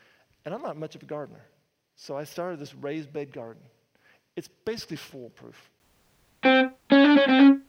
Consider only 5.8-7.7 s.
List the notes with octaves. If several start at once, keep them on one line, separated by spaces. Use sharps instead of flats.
C4
C#4
D4
C#4
C4
C#4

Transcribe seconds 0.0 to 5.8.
And I'm not much of a gardener. So I started this raised bed garden. It's basically foolproof.